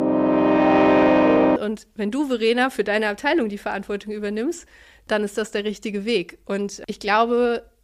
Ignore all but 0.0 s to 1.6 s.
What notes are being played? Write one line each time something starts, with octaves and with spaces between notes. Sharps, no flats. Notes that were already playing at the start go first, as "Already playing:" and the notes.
Already playing: F2 C3 G3 C4 D#4
G4
A#4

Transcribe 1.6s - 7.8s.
Und wenn du, Verena, für deine Abteilung die Verantwortung übernimmst, dann ist das der richtige Weg. Und ich glaube,